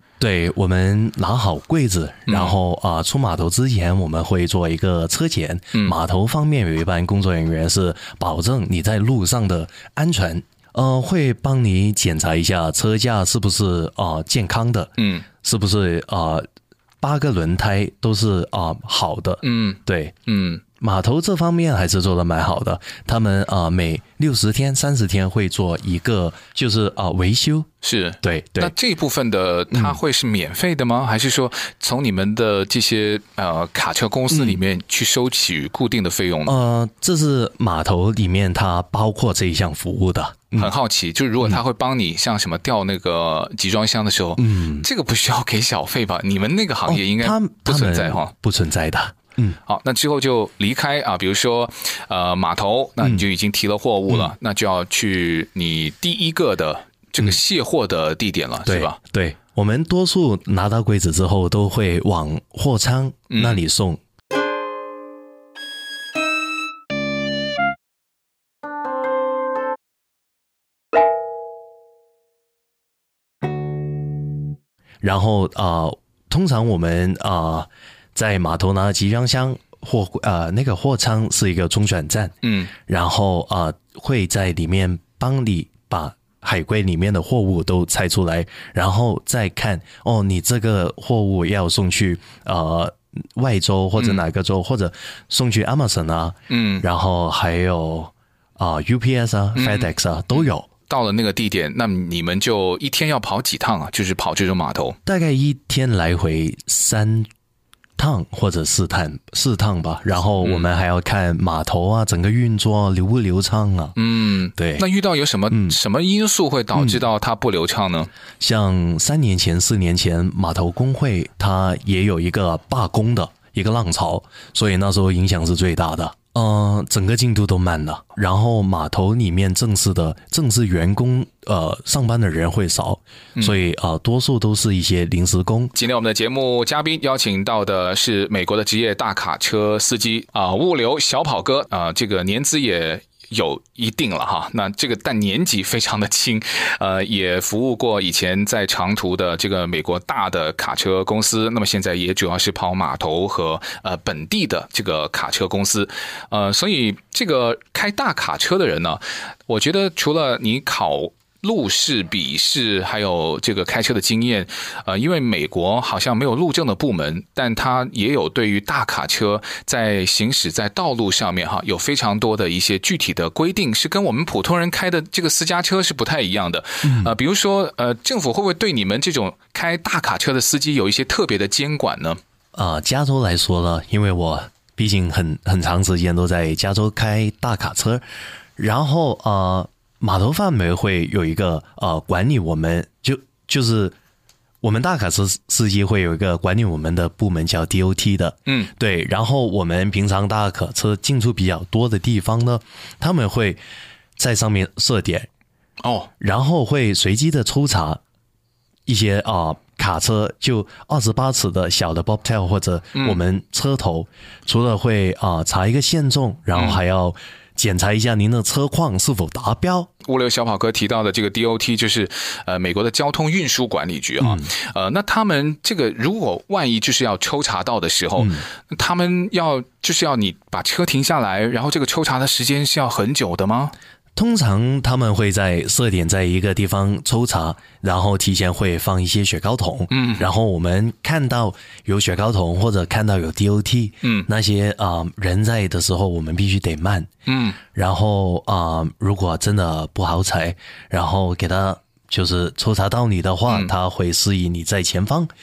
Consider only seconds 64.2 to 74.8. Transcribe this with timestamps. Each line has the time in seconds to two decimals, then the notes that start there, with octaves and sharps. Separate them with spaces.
64.31 D4 G#4 C5
65.57 G#6
66.15 D#4 E6 E7
66.90 C#2 D5
67.58 C#2 F5
68.63 D4
68.84 C4
69.04 C5
69.55 A4
70.93 A#4 B4 E5 G#5
73.43 D2 F#4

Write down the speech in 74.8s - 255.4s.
然后啊、呃，通常我们啊、呃、在码头拿集装箱。货呃，那个货仓是一个中转站，嗯，然后呃会在里面帮你把海柜里面的货物都拆出来，然后再看哦，你这个货物要送去呃外州或者哪个州，嗯、或者 送去 Amazon 啊，嗯，然后还有 啊、呃、UPS 啊、嗯、FedEx 啊都有。到了那个地点，那你们就一天要跑几趟啊？就是跑这种码头，大概一天来回三。趟或者四探四趟吧，然后我们还要看码头啊，整个运作流不流畅啊。嗯，对。那遇到有什么、嗯、什么因素会导致到它不流畅呢？像三年前、四年前，码头工会它也有一个罢工的一个浪潮，所以那时候影响是最大的。呃，整个进度都慢了，然后码头里面正式的正式员工呃上班的人会少，所以啊、呃，多数都是一些临时工。今天我们的节目嘉宾邀请到的是美国的职业大卡车司机啊、呃，物流小跑哥啊、呃，这个年资也。有一定了哈，那这个但年纪非常的轻，呃，也服务过以前在长途的这个美国大的卡车公司，那么现在也主要是跑码头和呃本地的这个卡车公司，呃，所以这个开大卡车的人呢，我觉得除了你考。路试、笔试，还有这个开车的经验，呃，因为美国好像没有路政的部门，但它也有对于大卡车在行驶在道路上面哈，有非常多的一些具体的规定，是跟我们普通人开的这个私家车是不太一样的。呃，比如说，呃，政府会不会对你们这种开大卡车的司机有一些特别的监管呢？啊、呃，加州来说呢，因为我毕竟很很长时间都在加州开大卡车，然后啊。呃码头范围会有一个呃管理我们，就就是 我们大卡车司机会有一个管理我们的部门叫 DOT 的，嗯，对。然后我们平常大卡车进出比较多的地方呢，他们会在上面设点哦，然后会随机的抽查 一些啊、呃、卡车，就二十八尺的小的 bobtail 或者我们车头，嗯、除了会啊、呃、查一个限重，然后还要。检查一下您的车况是否达标。物流小跑哥提到的这个 DOT 就是 呃美国的交通运输管理局啊，嗯、呃，那他们这个如果万一就是要抽查到的时候，嗯、他们要就是要你把车停下来，然后这个抽查的时间是要很久的吗？通常他们会在设点在一个地方抽查，然后提前会放一些雪糕桶，嗯，然后我们看到 有雪糕桶或者看到有 DOT，嗯，那些啊、呃、人在的时候，我们必须得慢，嗯，然后啊、呃，如果真的不好踩，然后给他就是抽查到你的话，嗯、他会示意你在前方，